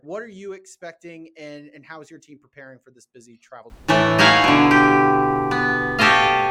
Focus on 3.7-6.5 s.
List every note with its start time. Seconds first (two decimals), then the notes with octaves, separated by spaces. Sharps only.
3.88 A2 E3 A3
4.18 D#4 E4 C#5 F5 F#5 G#5
4.44 B2 D3
4.71 G4
5.51 B3
5.99 G4 A4 C#5 D#5 F5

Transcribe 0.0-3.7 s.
What are you expecting, and, and how is your team preparing for this busy travel